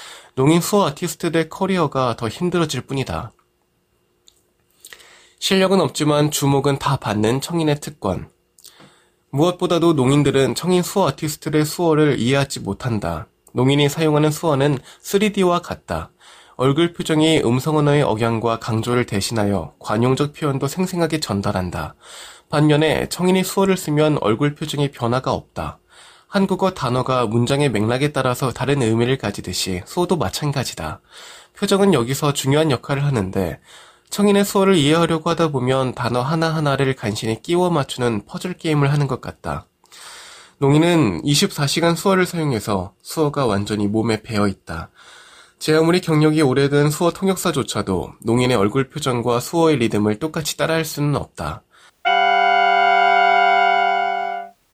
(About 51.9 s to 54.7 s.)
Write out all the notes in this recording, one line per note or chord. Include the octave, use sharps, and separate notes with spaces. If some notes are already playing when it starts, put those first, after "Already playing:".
G3 F5 F#5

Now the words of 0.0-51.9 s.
농인 수어 아티스트들의 커리어가 더 힘들어질 뿐이다. 실력은 없지만 주목은 다 받는 청인의 특권. 무엇보다도 농인들은 청인 수어 아티스트의 수어를 이해하지 못한다. 농인이 사용하는 수어는 3D와 같다. 얼굴 표정이 음성 언어의 억양과 강조를 대신하여 관용적 표현도 생생하게 전달한다. 반면에 청인이 수어를 쓰면 얼굴 표정의 변화가 없다. 한국어 단어가 문장의 맥락에 따라서 다른 의미를 가지듯이 수어도 마찬가지다. 표정은 여기서 중요한 역할을 하는데 청인의 수어를 이해하려고 하다 보면 단어 하나하나를 간신히 끼워 맞추는 퍼즐 게임을 하는 것 같다. 농인은 24시간 수어를 사용해서 수어가 완전히 몸에 배어 있다. 제 아무리 경력이 오래된 수어 통역사조차도 농인의 얼굴 표정과 수어의 리듬을 똑같이 따라할 수는 없다.